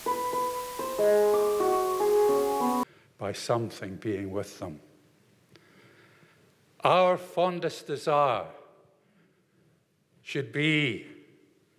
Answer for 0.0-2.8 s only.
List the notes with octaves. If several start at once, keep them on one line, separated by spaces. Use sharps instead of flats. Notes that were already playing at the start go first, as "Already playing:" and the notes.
B4
B4
C5
G#3
D6
F#4
G#4
C#4
B3